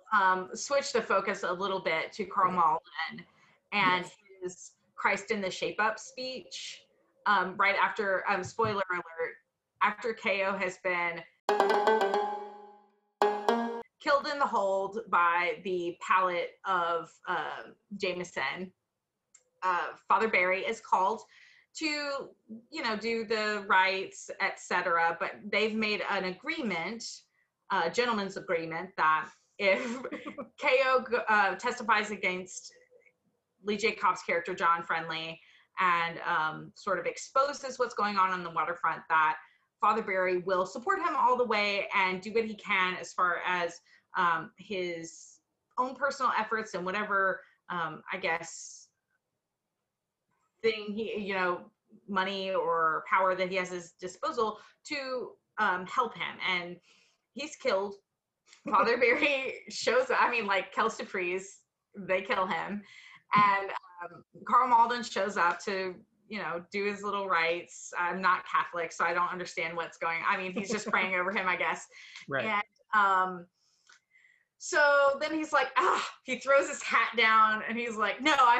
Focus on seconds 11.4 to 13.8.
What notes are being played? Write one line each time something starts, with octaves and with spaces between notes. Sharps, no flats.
G#3
G3
A3
G#3
A3
G3
G#3
G#3
A#3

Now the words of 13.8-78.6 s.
killed in the hold by the pallet of uh, Jameson, uh, Father Barry is called to, you know, do the rites, etc. But they've made an agreement uh, gentleman's agreement that if KO uh, testifies against Lee J. Cobb's character, John Friendly, and um, sort of exposes what's going on on the waterfront, that Father Barry will support him all the way and do what he can as far as um, his own personal efforts and whatever, um, I guess, thing he, you know, money or power that he has at his disposal to um, help him. And he's killed. Father Barry shows up. I mean, like Kelsey Priest, they kill him. And um, Karl Malden shows up to, you know, do his little rites. I'm not Catholic, so I don't understand what's going I mean, he's just praying over him, I guess. right. And um, so then he's like, ah, he throws his hat down and he's like, no, I